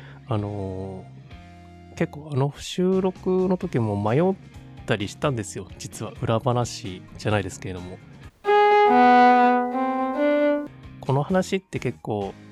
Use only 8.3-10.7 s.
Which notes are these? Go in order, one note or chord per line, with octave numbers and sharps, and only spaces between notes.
G#4
B3
C4
D4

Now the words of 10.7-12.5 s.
この話って結構、